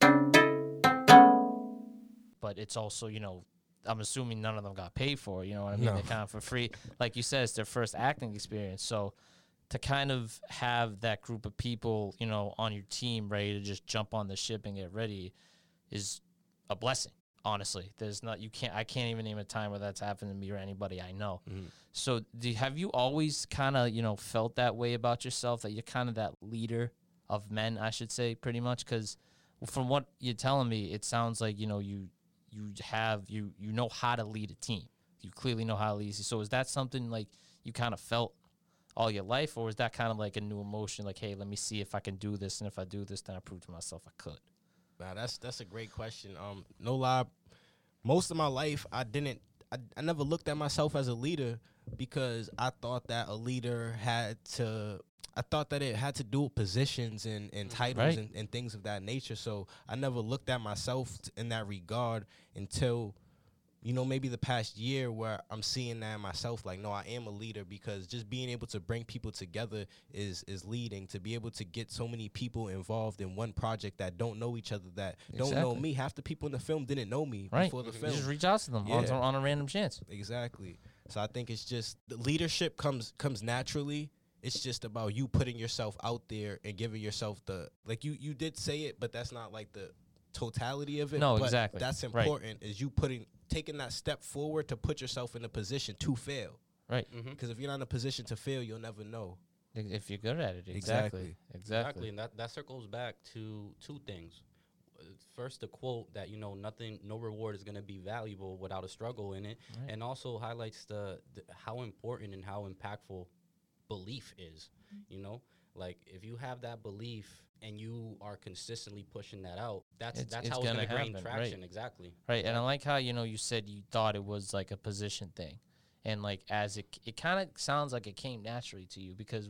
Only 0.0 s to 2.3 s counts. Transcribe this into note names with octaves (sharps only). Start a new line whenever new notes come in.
C#3 C4 D4
E4 A4 D#5
C4
G#3 A3 B3 C#4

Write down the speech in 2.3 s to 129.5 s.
But it's also, you know, I'm assuming none of them got paid for it. You know what I mean? No. They're kind of for free. Like you said, it's their first acting experience. So to kind of have that group of people, you know, on your team ready to just jump on the ship and get ready is a blessing. Honestly, there's not you can't I can't even name a time where that's happened to me or anybody I know. Mm-hmm. So, do, have you always kind of you know felt that way about yourself that you're kind of that leader of men, I should say, pretty much? Because from what you're telling me, it sounds like you know you you have you you know how to lead a team. You clearly know how to lead. So, is that something like you kind of felt all your life, or is that kind of like a new emotion? Like, hey, let me see if I can do this, and if I do this, then I prove to myself I could. Wow, that's that's a great question. Um, no lie, most of my life I didn't. I, I never looked at myself as a leader because I thought that a leader had to. I thought that it had to do with positions and, and mm, titles Right. and, and things of that nature. So I never looked at myself in that regard until, you know, maybe the past year where I'm seeing that myself. Like, no, I am a leader because just being able to bring people together is is leading. To be able to get so many people involved in one project that don't know each other, that don't know me. Half the people in the film didn't know me Right. before the You film. just reach out to them on, on a random chance. Exactly. So I think it's just the leadership comes comes naturally. It's just about you putting yourself out there and giving yourself the like you you did say it, but that's not like the totality of it. No, but exactly. That's Right. important is you putting taking that step forward to put yourself in a position to fail. Right. Because if you're not in a position to fail, you'll never know. If you're good at it. Exactly. Exactly. Exactly. Exactly, and that, that circles back to two things. Uh, First, the quote that you know nothing, no reward is going to be valuable without a struggle in it, and also highlights the, the how important and how impactful belief is. You know, like if you have that belief and you are consistently pushing that out, that's It's- that's it's how it's going gonna to gain traction. right. Exactly. Right. And I like how, you know, you said you thought it was like a position thing. And like as it it kind of sounds like it came naturally to you because